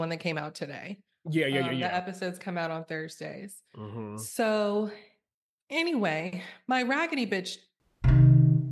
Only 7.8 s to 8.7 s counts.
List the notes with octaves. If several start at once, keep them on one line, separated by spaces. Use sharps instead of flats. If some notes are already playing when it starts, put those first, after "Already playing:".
C3 D#3